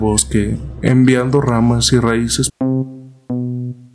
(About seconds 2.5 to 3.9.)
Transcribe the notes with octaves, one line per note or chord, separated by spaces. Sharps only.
C3
B2